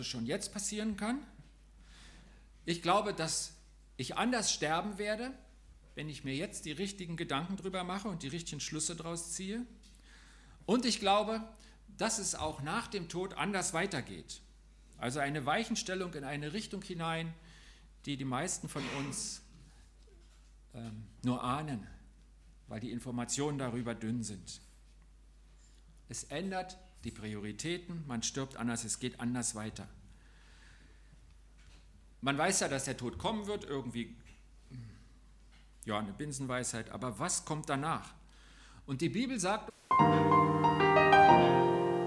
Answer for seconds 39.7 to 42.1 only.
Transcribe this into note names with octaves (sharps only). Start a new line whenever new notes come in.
C6
G2 D#3 A#3 A#5
C6
A#5
G4
D#5
G5
C3 F3 A#3 A#5